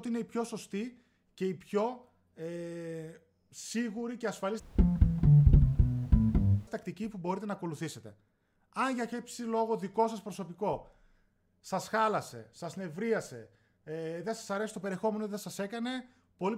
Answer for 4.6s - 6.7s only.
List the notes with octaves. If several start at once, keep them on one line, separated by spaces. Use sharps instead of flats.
F3
E3
D3
C3
D3
C3
B2
A2
G2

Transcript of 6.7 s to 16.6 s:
τακτική που μπορείτε να ακολουθήσετε. Αν για κάποιο λόγο δικό σας προσωπικό σας χάλασε, σας νευρίασε, ε, δεν σας αρέσει το περιεχόμενο, δεν σας έκανε, πολύ